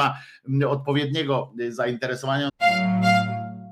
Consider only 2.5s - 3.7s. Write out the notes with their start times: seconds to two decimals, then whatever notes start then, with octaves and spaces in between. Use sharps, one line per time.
2.61 A2 F#3 F5
3.03 F5